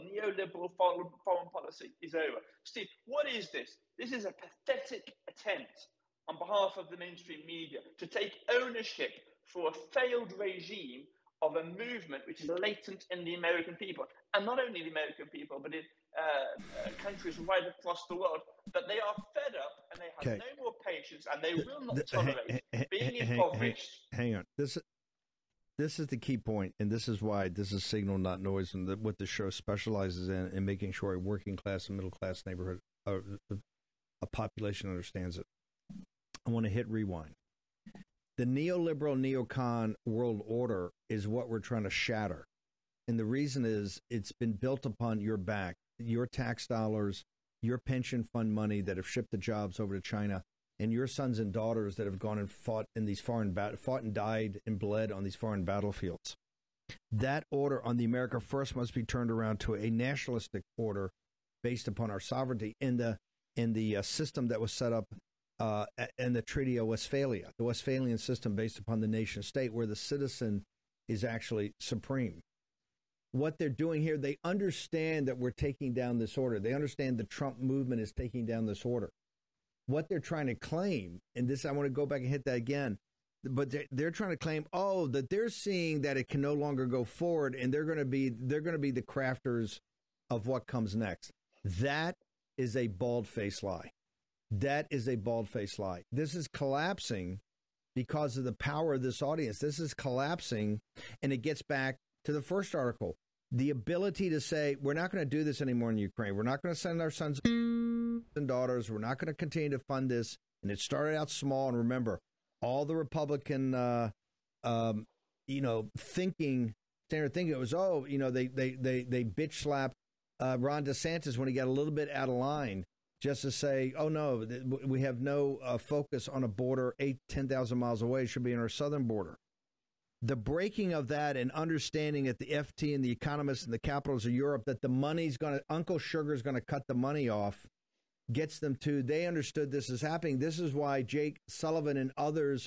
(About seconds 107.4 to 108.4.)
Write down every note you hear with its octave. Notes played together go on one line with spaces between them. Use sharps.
A#3